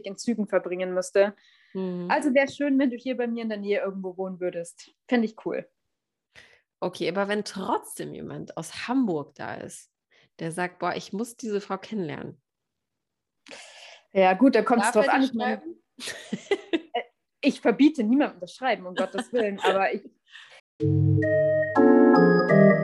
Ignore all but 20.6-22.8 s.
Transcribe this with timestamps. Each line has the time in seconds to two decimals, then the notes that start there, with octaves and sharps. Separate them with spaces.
20.82 G#2 D3
21.22 D#5
21.76 B3 C#4 D4 F4 A4 C#5
22.16 F3 G#4 G#6
22.50 D#3 G3 G4 D#5 E5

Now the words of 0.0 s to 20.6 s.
in Zügen verbringen müsste. Mhm. Also wäre schön, wenn du hier bei mir in der Nähe irgendwo wohnen würdest. Fände ich cool. Okay, aber wenn trotzdem jemand aus Hamburg da ist, der sagt, boah, ich muss diese Frau kennenlernen. Ja, gut, da kommt es drauf an. Ich verbiete niemandem das Schreiben, um Gottes Willen, aber ich,